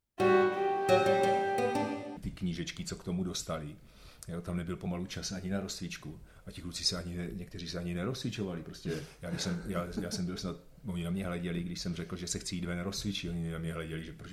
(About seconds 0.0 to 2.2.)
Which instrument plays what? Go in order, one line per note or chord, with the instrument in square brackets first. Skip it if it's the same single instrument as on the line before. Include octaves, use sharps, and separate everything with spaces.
[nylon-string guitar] G3 [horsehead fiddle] F#4
[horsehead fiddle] G4
[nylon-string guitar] F#3
G3
G3
B3
D4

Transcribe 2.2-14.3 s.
ty knížečky, co k tomu dostali. Jo, tam nebyl pomalu čas ani na rozcvičku. A ti kluci se ani, ne, někteří se ani nerozcvičovali. Prostě já, jsem, já, já jsem byl snad, oni na mě hleděli, když jsem řekl, že se chci jít ven rozcvičit, oni na mě hleděli, že proč